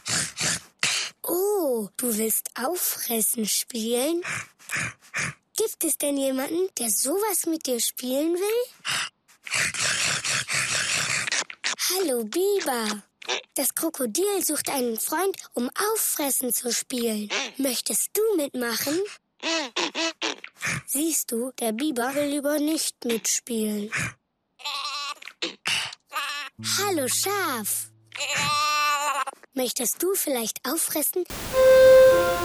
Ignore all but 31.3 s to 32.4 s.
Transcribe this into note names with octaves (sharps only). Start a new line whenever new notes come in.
C5
F4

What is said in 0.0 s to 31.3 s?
Oh, du willst auffressen spielen? Gibt es denn jemanden, der sowas mit dir spielen will? Hallo Biber. Das Krokodil sucht einen Freund, um Auffressen zu spielen. Möchtest du mitmachen? Siehst du, der Biber will lieber nicht mitspielen. Hallo Schaf. Möchtest du vielleicht auffressen